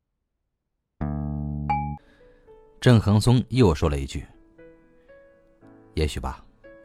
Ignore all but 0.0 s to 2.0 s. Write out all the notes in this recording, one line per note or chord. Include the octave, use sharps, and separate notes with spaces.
D2
G#5